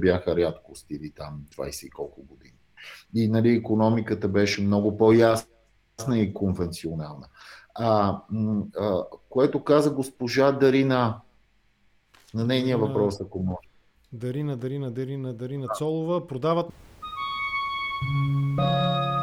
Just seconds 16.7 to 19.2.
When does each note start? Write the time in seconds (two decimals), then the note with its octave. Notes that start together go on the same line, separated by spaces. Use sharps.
17.02 D#6
17.16 C#6
18.02 C#3
18.58 F3 C#5 F5 D#6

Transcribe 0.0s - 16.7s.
бяха рядкост или там 20 и колко години. И нали, економиката беше много по-ясна и конвенционална. А, а, което каза госпожа Дарина на нейния въпрос, ако може. Дарина, Дарина, Дарина, Дарина Цолова продават